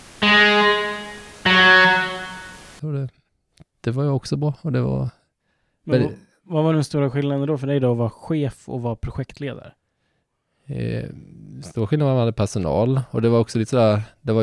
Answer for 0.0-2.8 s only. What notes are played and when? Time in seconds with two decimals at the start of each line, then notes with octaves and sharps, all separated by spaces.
0.23 G#3
1.46 F#3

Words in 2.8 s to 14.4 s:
Och det, det var ju också bra och det var... Men, väldigt... Vad var den stora skillnaden då för dig då att vara chef och vara projektledare? Eh, stor skillnad var att man hade personal och det var också lite sådär, det var